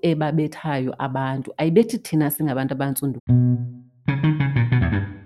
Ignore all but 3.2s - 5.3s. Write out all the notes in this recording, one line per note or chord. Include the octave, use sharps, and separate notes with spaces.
B2
C#3
D#3
C#3
A#2
B2
E2
G2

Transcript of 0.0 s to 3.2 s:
ebabethayo abantu ayibethi thina singabantu abantsundu